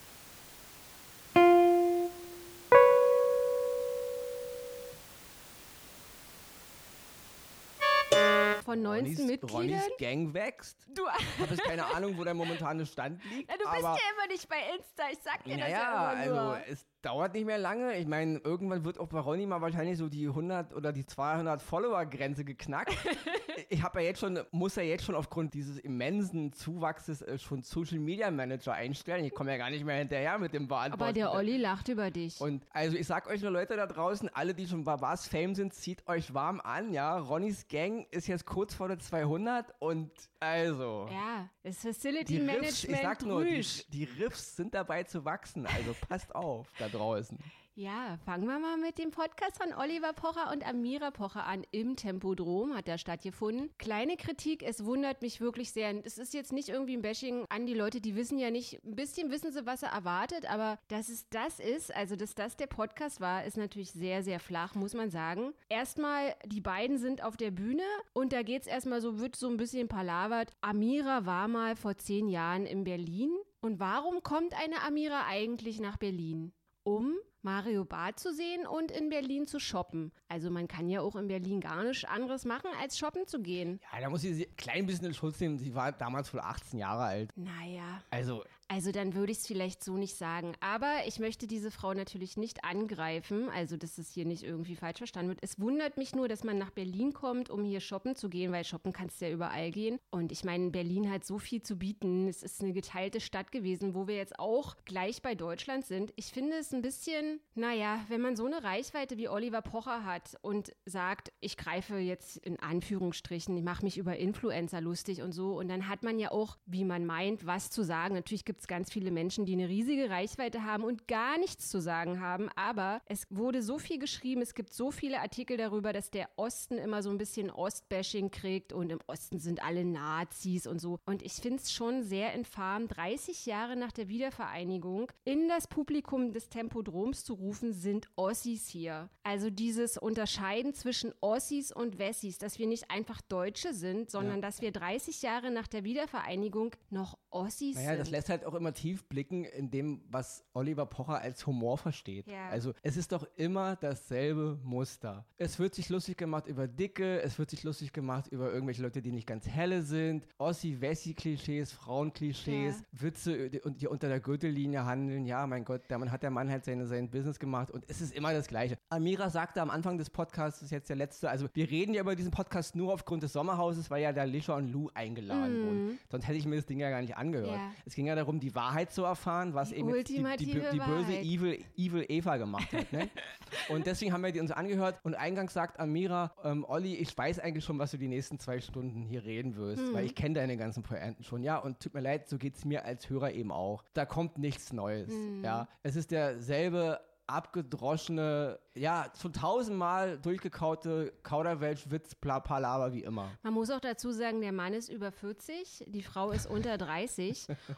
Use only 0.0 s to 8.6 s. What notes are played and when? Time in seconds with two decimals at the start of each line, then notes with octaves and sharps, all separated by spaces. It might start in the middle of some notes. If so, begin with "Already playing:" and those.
1.36 F4
2.72 B4 C#5
7.80 C#5 D5 C#6
8.12 G#3 D5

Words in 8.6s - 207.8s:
von 19 Ronnys, Mitgliedern. Ronnys Gang wächst. Du, Ich habe jetzt keine Ahnung, wo der momentane Stand liegt. du bist ja immer nicht bei Insta, ich sag dir das Naja, ja immer nur. also es dauert nicht mehr lange. Ich meine, irgendwann wird auch bei Ronny mal wahrscheinlich so die 100 oder die 200 Follower-Grenze geknackt. ich habe ja jetzt schon, muss ja jetzt schon aufgrund dieses immensen Zuwachses äh, schon Social Media Manager einstellen. Ich komme ja gar nicht mehr hinterher mit dem Beantworten. aber der Olli lacht über dich. Und also ich sag euch nur Leute da draußen, alle, die schon bei Was Fame sind, zieht euch warm an, ja. Ronnys Gang ist jetzt kurz vor der 200 und also. ja, das Facility Die Riffs, Management ich sag nur, die, die Riffs sind dabei zu wachsen, also passt auf da draußen. Ja, fangen wir mal mit dem Podcast von Oliver Pocher und Amira Pocher an. Im Tempodrom hat da stattgefunden. Kleine Kritik, es wundert mich wirklich sehr. Es ist jetzt nicht irgendwie ein Bashing an die Leute, die wissen ja nicht, ein bisschen wissen sie, was er erwartet, aber dass es das ist, also dass das der Podcast war, ist natürlich sehr, sehr flach, muss man sagen. Erstmal, die beiden sind auf der Bühne und da geht's erstmal so, wird so ein bisschen palavert. Amira war mal vor zehn Jahren in Berlin. Und warum kommt eine Amira eigentlich nach Berlin? Um Mario Barth zu sehen und in Berlin zu shoppen. Also man kann ja auch in Berlin gar nichts anderes machen, als shoppen zu gehen. Ja, da muss ich sie ein klein bisschen in Schutz nehmen. Sie war damals wohl 18 Jahre alt. Naja, Also, also dann würde ich es vielleicht so nicht sagen. Aber ich möchte diese Frau natürlich nicht angreifen, also dass es hier nicht irgendwie falsch verstanden wird. Es wundert mich nur, dass man nach Berlin kommt, um hier shoppen zu gehen, weil shoppen kannst du ja überall gehen. Und ich meine, Berlin hat so viel zu bieten. Es ist eine geteilte Stadt gewesen, wo wir jetzt auch gleich bei Deutschland sind. Ich finde es ein bisschen, naja, wenn man so eine Reichweite wie Oliver Pocher hat und sagt, ich greife jetzt in Anführungsstrichen, ich mache mich über Influencer lustig und so. Und dann hat man ja auch, wie man meint, was zu sagen. Natürlich gibt es ganz viele Menschen, die eine riesige Reichweite haben und gar nichts zu sagen haben. Aber es wurde so viel geschrieben, es gibt so viele Artikel darüber, dass der Osten immer so ein bisschen Ostbashing kriegt und im Osten sind alle Nazis und so. Und ich finde es schon sehr infam, 30 Jahre nach der Wiedervereinigung in das Publikum des Tempodroms zu rufen, sind Ossis hier. Also dieses Unterscheiden zwischen Ossis und Wessis, dass wir nicht einfach Deutsche sind, sondern dass wir 30 Jahre nach der Wiedervereinigung noch Ossis naja, sind. das lässt halt auch immer tief blicken in dem, was Oliver Pocher als Humor versteht. Ja. Also, es ist doch immer dasselbe Muster. Es wird sich lustig gemacht über Dicke, es wird sich lustig gemacht über irgendwelche Leute, die nicht ganz helle sind, Ossi-Wessi-Klischees, Frauenklischees, Ja. Witze, die, die unter der Gürtellinie handeln. Ja, mein Gott, damit hat der Mann halt seine, sein Business gemacht und es ist immer das Gleiche. Amira sagte am Anfang des Podcasts, das ist jetzt der letzte, also wir reden ja über diesen Podcast nur aufgrund des Sommerhauses, weil ja da Lisha und Lou eingeladen wurden. Sonst hätte ich mir das Ding ja gar nicht angehört. Ja. Es ging ja darum, die Wahrheit zu erfahren, was Die eben die, die, die böse. Evil, Evil Eva gemacht hat. Ne? und deswegen haben wir die uns angehört und eingangs sagt Amira, ähm, Olli, ich weiß eigentlich schon, was du die nächsten zwei Stunden hier reden wirst, Hm. weil ich kenne deine ganzen Pointen schon. Ja, und tut mir leid, so geht es mir als Hörer eben auch. Da kommt nichts Neues. Hm. Ja, es ist derselbe abgedroschene, ja, schon tausendmal durchgekaute Kauderwelsch-Witz, bla, Palaver wie immer. Man muss auch dazu sagen, der Mann ist über 40, die Frau ist unter 30